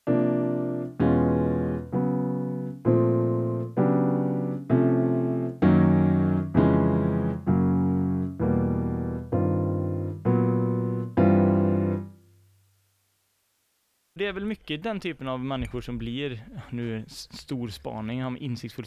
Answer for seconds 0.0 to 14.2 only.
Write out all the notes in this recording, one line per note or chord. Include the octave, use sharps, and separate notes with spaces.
C3 F3 A#3 D4
E2 B2 G#3 C#4 F4
C#3 F#3 B3
A#2 F3 A3 C4
C#3 F#3 B3 D4 G4
C3 F3 A3 C#4
F#2 D#3 F#3 A#3 C#4
F2 C#3 E3 G#3 C#4
F#2 C#3 F#3 A#3
E2 B2 G3 A#3
G2 D#3 G3 C4 F4
A#2 F#3 B3
G2 E3 G3 C4 F4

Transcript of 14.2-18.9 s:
det är väl mycket den typen av människor som blir, nu stor spaning, insiktsfull